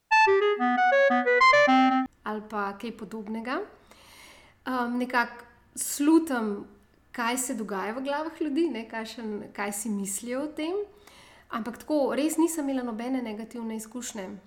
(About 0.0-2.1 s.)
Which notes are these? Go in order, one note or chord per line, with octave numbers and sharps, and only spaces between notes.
A5
G4
G#4
B3
F#5
C#5
B3
B4
C6
D5
C4
C4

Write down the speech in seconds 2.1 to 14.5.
ali pa kaj podobnega. Um, nekako slutam, kaj se dogaja v glavah ljudi, ne, kaj, še, kaj si mislijo o tem. Ampak tako, res nisem imela nobene negativne izkušnje.